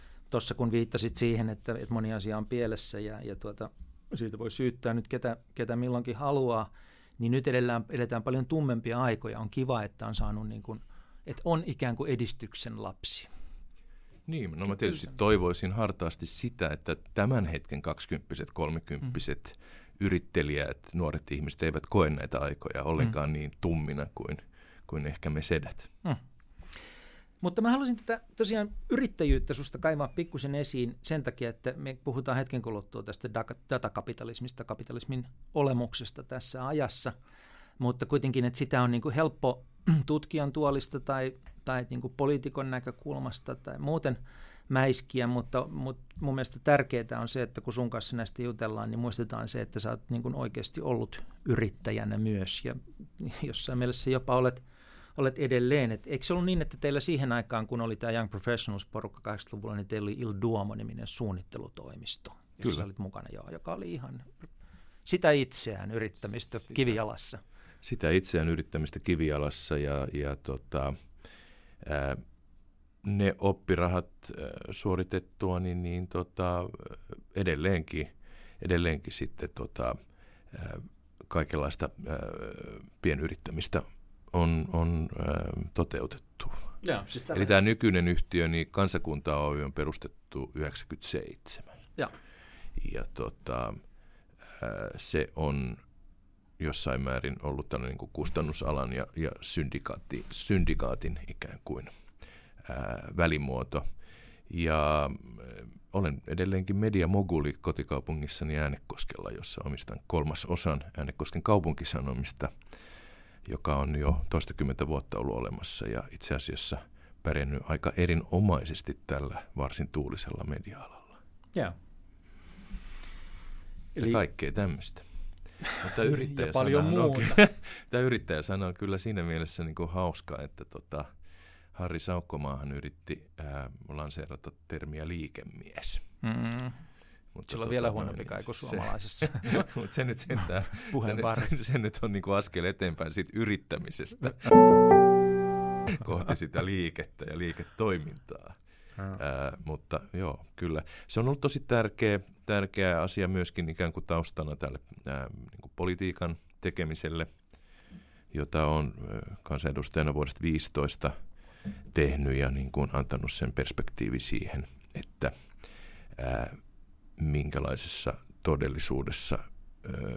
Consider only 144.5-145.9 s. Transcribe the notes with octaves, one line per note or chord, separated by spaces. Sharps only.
B2 F#3 A4
A4
G4